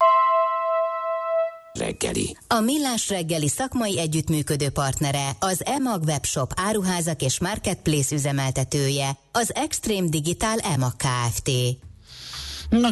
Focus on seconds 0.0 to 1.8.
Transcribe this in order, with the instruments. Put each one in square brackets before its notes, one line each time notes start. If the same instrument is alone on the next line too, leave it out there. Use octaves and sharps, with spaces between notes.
[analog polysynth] E5 [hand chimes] C6